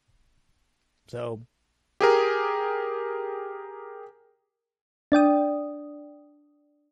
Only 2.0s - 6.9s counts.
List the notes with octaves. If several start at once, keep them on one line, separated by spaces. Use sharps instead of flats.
G4 G#4 A#4
D4 D5 G5 D#6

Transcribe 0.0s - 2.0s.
So